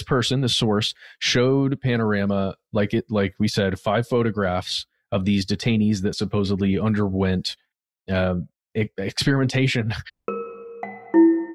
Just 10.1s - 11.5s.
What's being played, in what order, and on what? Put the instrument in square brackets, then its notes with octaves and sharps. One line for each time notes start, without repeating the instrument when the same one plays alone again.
[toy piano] A#4
F#5
E4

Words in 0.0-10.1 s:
person, the source, showed Panorama, like it, like we said, five photographs of these detainees that supposedly underwent uh, experimentation